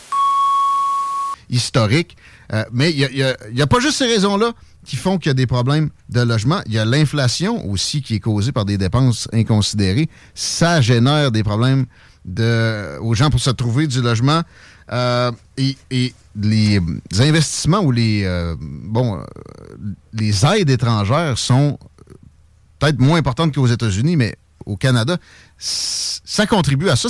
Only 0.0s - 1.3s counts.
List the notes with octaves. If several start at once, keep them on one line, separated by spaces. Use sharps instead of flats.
C#6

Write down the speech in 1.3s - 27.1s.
historiques. Euh, mais il n'y a, pas juste ces raisons-là qui font qu'il y a des problèmes de logement. Il y a l'inflation aussi qui est causée par des dépenses inconsidérées. Ça génère des problèmes de, aux gens pour se trouver du logement. Euh, et, les investissements ou les, euh, bon, les aides étrangères sont peut-être moins importantes qu'aux États-Unis, mais au Canada, ça contribue à ça.